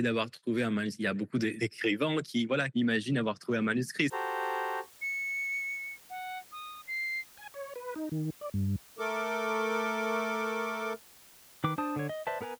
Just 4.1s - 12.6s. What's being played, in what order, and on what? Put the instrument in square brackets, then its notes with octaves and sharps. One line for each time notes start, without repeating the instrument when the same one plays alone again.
[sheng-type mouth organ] F#4 G4 A4 C5 A#5
[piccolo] C#7
F#5
D#6
C7
[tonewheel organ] G#5
C#5
B4
D#4
D#3
D5
G2
[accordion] A3 A4 A#4 D6
[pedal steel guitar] D#3 B4 D6
D4 C5 A5 D#6
D3 C#5
D#5
B4 C5 D5 E5 A5
B3 A#4 B4 G#5 A#5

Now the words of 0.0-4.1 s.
d'avoir trouvé un manuscrit, il y a beaucoup d'é- d'écrivains qui, voilà, imaginent avoir trouvé un manuscrit.